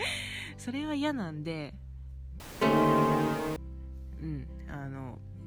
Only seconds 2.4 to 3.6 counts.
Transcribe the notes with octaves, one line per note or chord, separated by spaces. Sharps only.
D3 D#3 A3 A#3 C#4 G4 C5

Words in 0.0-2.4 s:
それは嫌なんで